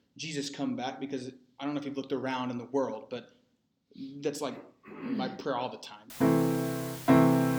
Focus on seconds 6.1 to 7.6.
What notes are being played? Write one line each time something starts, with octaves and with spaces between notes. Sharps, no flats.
C3 E3 A3 C4 E4
C3 E3 A3 C4 E4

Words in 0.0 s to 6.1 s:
Jesus come back because I don't know if you've looked around in the world, but that's like my prayer all the time.